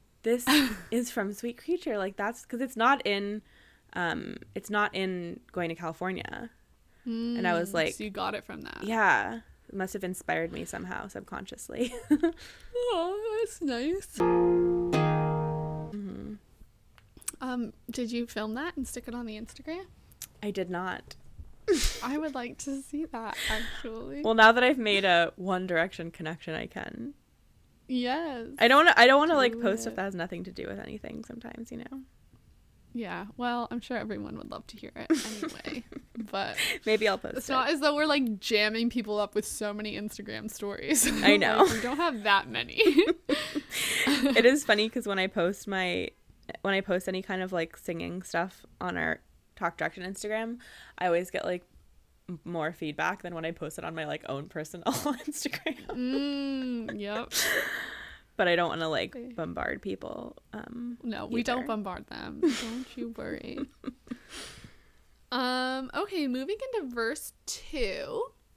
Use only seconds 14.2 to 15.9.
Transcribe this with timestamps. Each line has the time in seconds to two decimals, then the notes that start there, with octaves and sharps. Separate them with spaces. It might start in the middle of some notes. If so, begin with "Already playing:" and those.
Already playing: F3 A#3 G#4
14.93 D#3 A#3 D#4 G#4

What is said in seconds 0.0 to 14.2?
this is from Sweet Creature." Like that's cuz it's not in um it's not in Going to California. and I was Mm, like- so you got it from that. Yeah, it must have inspired me somehow subconsciously. Oh, that's nice.